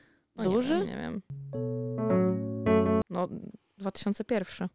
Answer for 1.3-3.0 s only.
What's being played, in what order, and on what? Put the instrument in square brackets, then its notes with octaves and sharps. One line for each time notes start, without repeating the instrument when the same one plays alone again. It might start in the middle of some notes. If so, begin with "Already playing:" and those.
Already playing: [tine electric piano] C#3
B2 B3 A4 C#5
[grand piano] A3
[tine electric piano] A2 A3 C#4 F#4 C#5 [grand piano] F#3
[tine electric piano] F#2 F#3 C#4 F#4 C#5 [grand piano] A3
[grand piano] A3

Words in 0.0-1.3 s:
no Duży? Nie wiem, nie wiem.